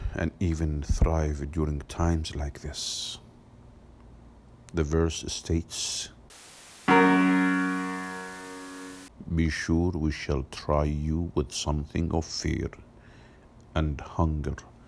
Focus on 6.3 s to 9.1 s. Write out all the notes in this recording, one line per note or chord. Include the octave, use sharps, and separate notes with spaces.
F#2 A#4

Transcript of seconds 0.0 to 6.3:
and even thrive during times like this? The verse states,